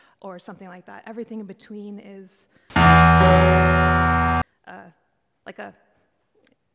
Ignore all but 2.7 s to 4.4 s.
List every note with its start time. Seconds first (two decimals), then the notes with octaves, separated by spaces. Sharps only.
2.76 E2
3.20 F#3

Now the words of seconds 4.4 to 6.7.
uh, like a